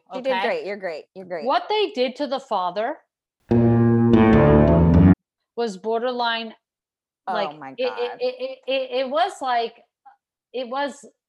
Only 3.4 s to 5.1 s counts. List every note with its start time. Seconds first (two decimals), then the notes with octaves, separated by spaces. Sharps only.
3.51 A#2
4.13 A2
4.33 D2
4.67 E2
4.94 F#2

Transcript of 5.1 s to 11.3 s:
was borderline. Oh like my God. It, it, it, it, was like it was